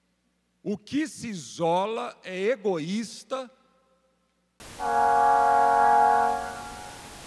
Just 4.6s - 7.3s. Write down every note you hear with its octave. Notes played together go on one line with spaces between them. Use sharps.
A#3 C#4 F#5 G#5